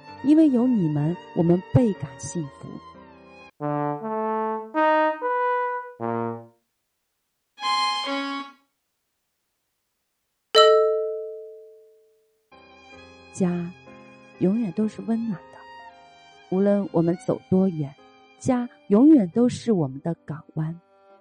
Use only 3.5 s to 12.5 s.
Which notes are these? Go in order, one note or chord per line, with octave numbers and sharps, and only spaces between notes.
D3
A3
D#4
B4
A#2
G#5 C6
C#4 C#5
A4 D#5 E6